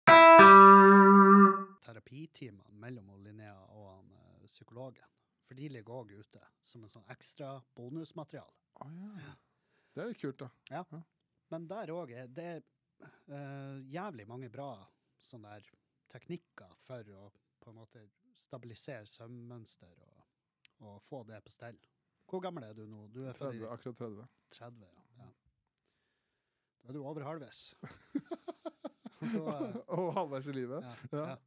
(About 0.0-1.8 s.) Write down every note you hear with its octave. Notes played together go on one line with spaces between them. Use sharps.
E4
G3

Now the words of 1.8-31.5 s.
terapitimene mellom Linnea og han, eh, psykologen. For de ligger òg ute som en sånn ekstra bonusmateriale. Oh, ja. Det er litt kult, da. Ja. Ja. Men der òg er det uh, jævlig mange bra sånne der teknikker for å på en måte stabilisere søvnmønster og, og få det på stell. Hvor gammel er du nå? Du er 30, akkurat 30. 30, ja. ja. Da er du over halvveis. Og halvveis i livet. ja,